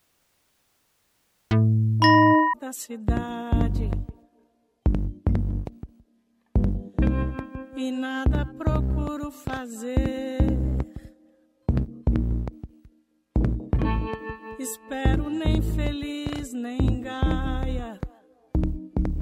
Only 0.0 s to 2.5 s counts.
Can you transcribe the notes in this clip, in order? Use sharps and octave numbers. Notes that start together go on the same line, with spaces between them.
A2
D#4 B5 A#6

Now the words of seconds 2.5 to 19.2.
da cidade e nada procuro fazer. Espero nem feliz nem gaia